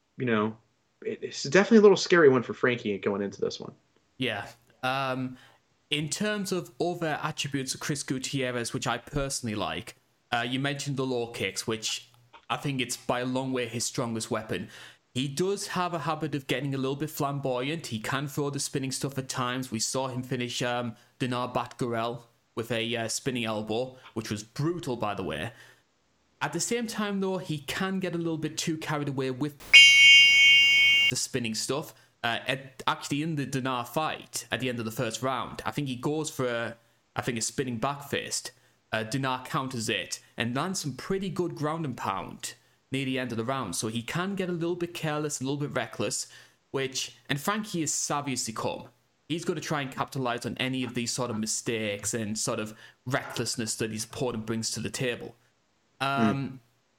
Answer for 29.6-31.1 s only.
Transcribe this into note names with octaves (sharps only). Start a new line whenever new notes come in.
C#7 D#7 F7 G7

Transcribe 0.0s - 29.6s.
you know, it's definitely a little scary one for Frankie going into this one. Yeah. Um, in terms of other attributes of Chris Gutierrez, which I personally like, uh, you mentioned the law kicks, which I think it's by a long way his strongest weapon. He does have a habit of getting a little bit flamboyant. He can throw the spinning stuff at times. We saw him finish um, Danaa Batgerel with a uh, spinning elbow, which was brutal, by the way. At the same time, though, he can get a little bit too carried away with